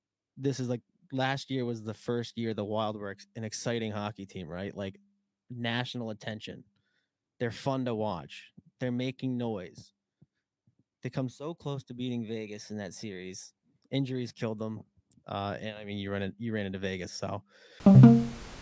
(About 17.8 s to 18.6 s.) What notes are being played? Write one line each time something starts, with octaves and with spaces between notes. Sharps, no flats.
G3
C3
A#3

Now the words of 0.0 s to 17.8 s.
this is like last year was the first year the Wild were an exciting hockey team, right? Like national attention. They're fun to watch. They're making noise. They come so close to beating Vegas in that series. Injuries killed them. Uh, and I mean, you ran in, you ran into Vegas, so.